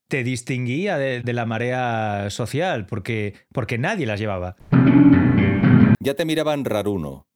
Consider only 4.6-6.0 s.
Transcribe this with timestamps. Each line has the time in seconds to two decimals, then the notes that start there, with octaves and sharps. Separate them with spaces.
4.72 C3 F3 A#3
4.86 C#4 D4
5.12 B1 F#2 B2
5.37 G2
5.63 B2 D#3 G#3
5.80 C2 A2 C3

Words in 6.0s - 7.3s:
Ya te miraban raruno.